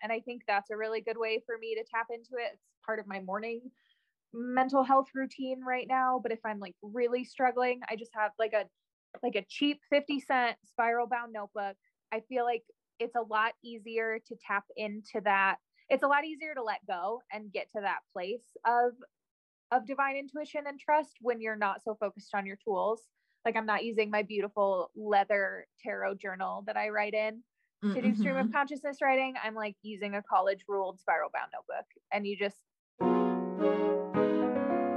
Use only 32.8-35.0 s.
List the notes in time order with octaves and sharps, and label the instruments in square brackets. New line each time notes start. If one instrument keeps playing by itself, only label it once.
[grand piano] F#3 [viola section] B3 F4 G#4
[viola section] G#3 D#4 G#4 C#5
[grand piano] G#3 [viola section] B3 D#4 G#4 B4
[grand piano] B3
C#4
F4